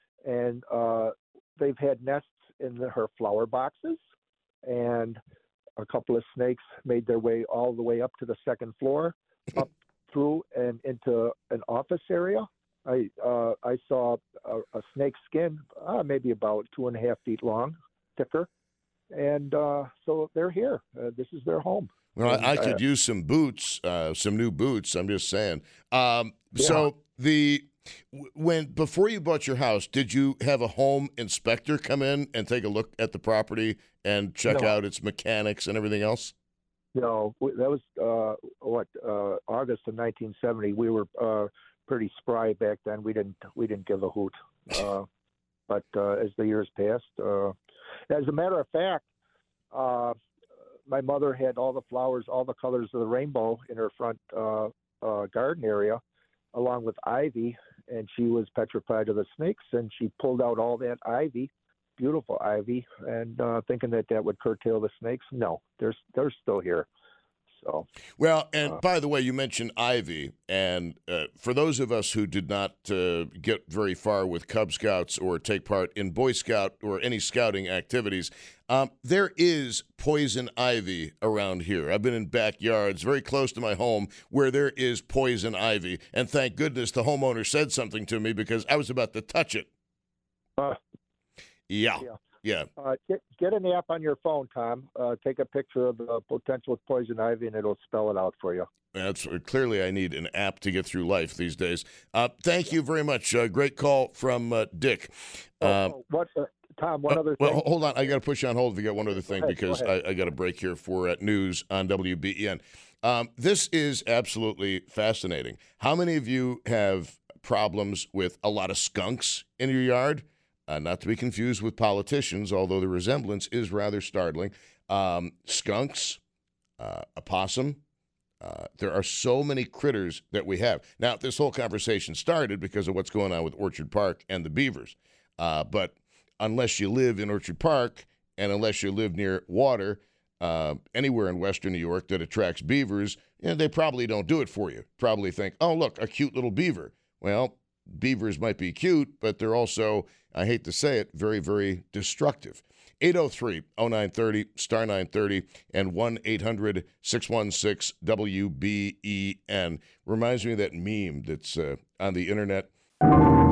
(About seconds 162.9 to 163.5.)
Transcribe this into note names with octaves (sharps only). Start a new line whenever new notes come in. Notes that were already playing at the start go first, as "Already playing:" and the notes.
E1 D#2 C#3 E3 F#5
C6
A5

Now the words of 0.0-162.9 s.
and uh, they've had nests in the, her flower boxes, and a couple of snakes made their way all the way up to the second floor, up through and into an office area. I uh, I saw a, a snake skin, uh, maybe about two and a half feet long, thicker, and uh, so they're here. Uh, this is their home. Well, I, I Uh, could use some boots, uh, some new boots. I'm just saying. Um, So the when before you bought your house, did you have a home inspector come in and take a look at the property and check No. out its mechanics and everything else? No, that was uh, what uh, August of 1970. We were uh, pretty spry back then. We didn't we didn't give a hoot. Uh, but uh, as the years passed, uh, as a matter of fact, uh, my mother had all the flowers, all the colors of the rainbow in her front uh, uh, garden area, along with ivy, and she was petrified of the snakes, and she pulled out all that ivy. Beautiful ivy, and uh, thinking that that would curtail the snakes. No, they're they're still here. So Well, and Uh, by the way, you mentioned Ivy, and uh, for those of us who did not uh, get very far with Cub Scouts or take part in Boy Scout or any scouting activities, um, there is poison ivy around here. I've been in backyards very close to my home where there is poison ivy, and thank goodness the homeowner said something to me because I was about to touch it. Yeah, Yeah. yeah. uh, get get an app on your phone, Tom. Uh, take a picture of the potential poison ivy, and it'll spell it out for you. That's clearly I need an app to get through life these days. Uh, thank you very much. Uh, great call from uh, Dick. Oh, Uh, oh, what, uh, Tom? One other well, hold on. I got to push you on hold if you got one other thing ahead, because I, I got a break here for uh, news on WBEN. Um, this is absolutely fascinating. How many of you have problems with a lot of skunks in your yard. Uh, not to be confused with politicians, although the resemblance is rather startling. Um, skunks, uh, opossum. Uh, there are so many critters that we have. Now, this whole conversation started because of what's going on with Orchard Park and the beavers. Uh, but unless you live in Orchard Park and unless you live near water, uh, anywhere in Western New York that attracts beavers, you know, they probably don't do it for you. Probably think, oh, look, a cute little beaver. Well, beavers might be cute, but they're also, I hate to say it, very, very destructive. 803 0930, star 930, and 1 800 616 WBEN. Reminds me of that meme that's uh, on the internet